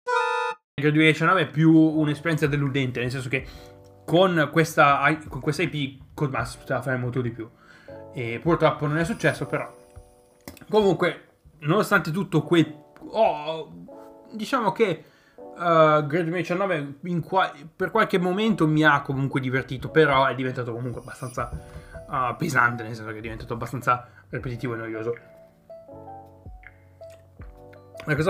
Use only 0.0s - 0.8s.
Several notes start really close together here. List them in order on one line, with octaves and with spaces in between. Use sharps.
B4 A#4 D#6 A5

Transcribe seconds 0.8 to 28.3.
Grid 2019 è più un'esperienza deludente, nel senso che con questa, con questa IP Codemaster poteva fare molto di più. E purtroppo non è successo, però. Comunque, nonostante tutto, quel. Oh, diciamo che. Uh, Grade 2019 qua- per qualche momento mi ha comunque divertito, però è diventato comunque abbastanza uh, pesante, nel senso che è diventato abbastanza ripetitivo e noioso. La cosa